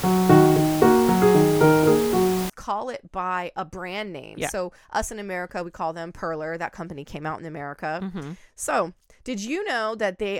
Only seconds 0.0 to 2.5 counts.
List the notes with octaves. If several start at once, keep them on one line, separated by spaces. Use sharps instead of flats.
F#3
D#3 F#4
D#3
A#3 F#4
F#3
G#4
D#3
D#3 A#4
A#4
A#3 G#4
F#3 F#4